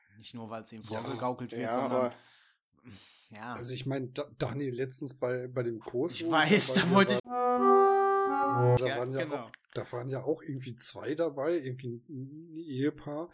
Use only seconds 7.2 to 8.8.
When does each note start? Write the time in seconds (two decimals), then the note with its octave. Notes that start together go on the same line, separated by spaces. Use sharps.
7.27 B3
7.60 G4
8.27 C#4
8.50 B2